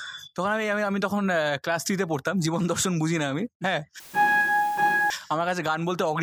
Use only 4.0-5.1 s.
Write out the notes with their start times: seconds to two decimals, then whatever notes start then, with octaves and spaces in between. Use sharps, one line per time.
4.15 G#5
4.77 G#5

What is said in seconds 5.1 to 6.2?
আমার কাছে গান বলতে